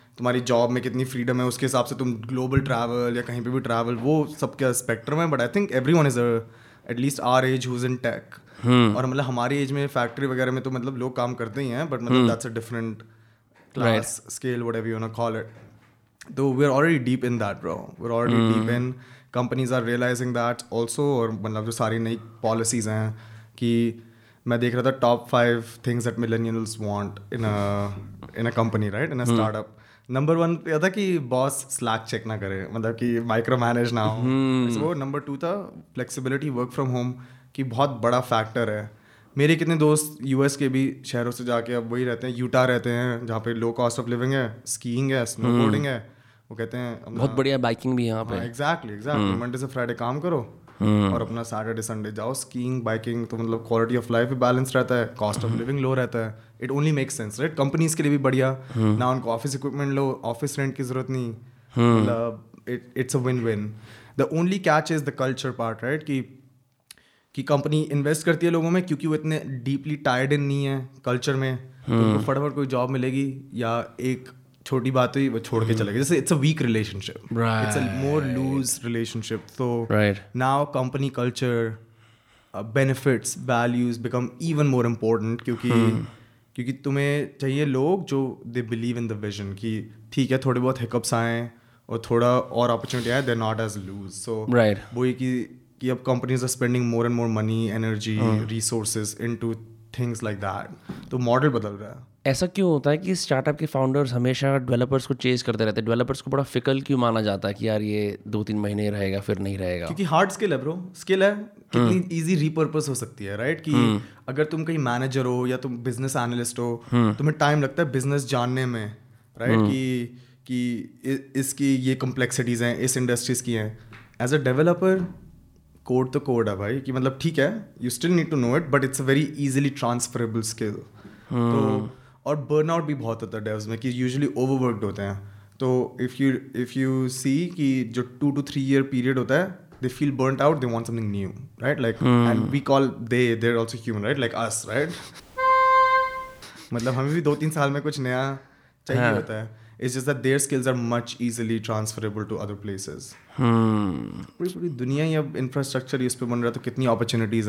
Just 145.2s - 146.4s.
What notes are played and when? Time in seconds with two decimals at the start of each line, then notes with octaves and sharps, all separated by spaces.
145.38 C5